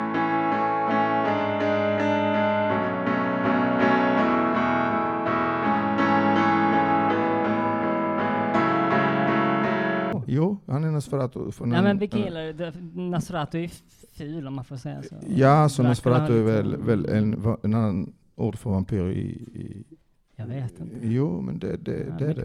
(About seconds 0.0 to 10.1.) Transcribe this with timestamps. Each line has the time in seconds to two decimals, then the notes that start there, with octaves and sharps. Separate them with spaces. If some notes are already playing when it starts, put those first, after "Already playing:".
Already playing: A2 E3 A3 C#4
0.14 A2 E3 A3 C#4
0.50 A2 E3 A3 C#4
0.87 A2 E3 A3 C#4
1.24 G#2 G#3 D4
1.60 G#2 G#3 D4
1.97 G#2 G#3 D4
2.34 G#2 G#3 D4
2.69 B1 B2 F#3 A3 C#4
3.06 B1 B2 F#3 A3 C#4
3.43 B1 B2 F#3 A3 C#4
3.79 B1 B2 F#3 A3 C#4
4.16 E2 B2 A3 E4
4.52 E2 B2 A3 E4
4.88 E2 B2 A3 E4
5.26 E2 B2 A3 E4
5.62 G#2 E3 A3 C#4
5.98 G#2 E3 A3 C#4
6.36 G#2 E3 A3 C#4
6.72 G#2 E3 A3 C#4
7.08 A1 A2 E3 G#3 B3
7.44 A1 A2 E3 G#3 B3
7.82 A1 A2 E3 G#3 B3
8.18 A1 A2 E3 G#3 B3
8.54 C#2 C#3 F#3 A3 E4
8.90 C#2 C#3 F#3 A3 E4
9.27 C#2 C#3 F#3 A3 E4
9.63 C#2 C#3 F#3 A3 E4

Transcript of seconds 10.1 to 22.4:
Han. jo, han är Nosferatu. från en- men vilken eh, gillar du? Nosferatu är ful om man får säga så. Ja, så Dracula Nosferatu är väl, väl en, en annan ord för vampyr i... i Jag vet inte. jo, men det, det, Ja, det är det.